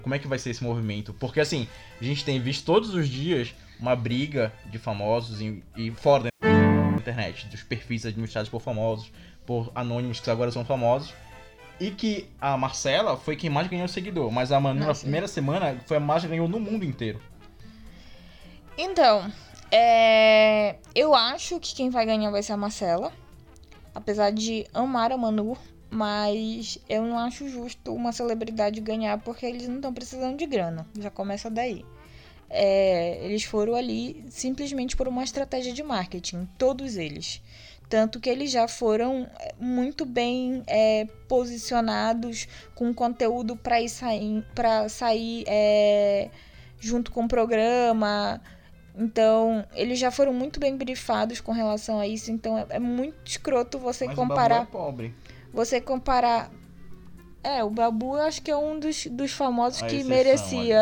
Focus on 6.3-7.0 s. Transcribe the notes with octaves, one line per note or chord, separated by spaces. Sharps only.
G2 D3 F3 A3 A4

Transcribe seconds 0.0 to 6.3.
Como é que vai ser esse movimento? Porque assim, a gente tem visto todos os dias uma briga de famosos e, e fora da